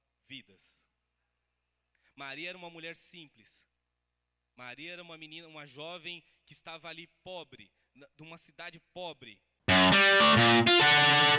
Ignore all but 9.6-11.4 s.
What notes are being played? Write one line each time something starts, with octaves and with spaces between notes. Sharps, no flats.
F#2
G3
A3 D5
A#2
F4
A4 F#5